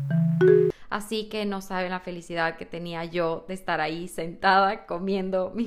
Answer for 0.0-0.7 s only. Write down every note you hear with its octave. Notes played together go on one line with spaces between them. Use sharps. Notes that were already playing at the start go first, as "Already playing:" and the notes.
Already playing: C#3
E3
F#4
G#4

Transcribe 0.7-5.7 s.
así que no saben la felicidad que tenía yo de estar ahí sentada comiendo mi